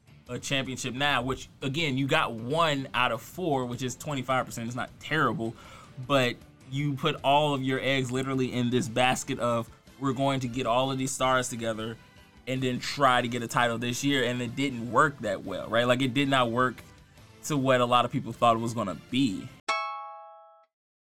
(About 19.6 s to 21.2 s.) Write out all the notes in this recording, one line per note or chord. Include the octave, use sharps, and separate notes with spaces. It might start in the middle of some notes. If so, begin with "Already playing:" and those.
E5 G#5 C#6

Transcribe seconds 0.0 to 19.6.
a championship now. Which again, you got one out of four, which is twenty five percent. It's not terrible, but you put all of your eggs literally in this basket of we're going to get all of these stars together and then try to get a title this year and it didn't work that well right? Like it did not work to what a lot of people thought it was going to be.